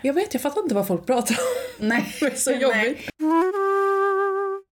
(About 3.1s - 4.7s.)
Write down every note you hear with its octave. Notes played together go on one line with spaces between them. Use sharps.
D#4
E4
F#4
G#4
G4